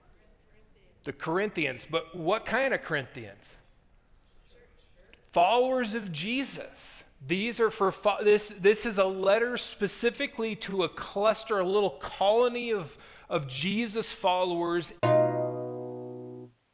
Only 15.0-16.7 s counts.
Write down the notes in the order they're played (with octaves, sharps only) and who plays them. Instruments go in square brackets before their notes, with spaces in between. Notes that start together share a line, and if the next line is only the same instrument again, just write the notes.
[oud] B2 D#4 F4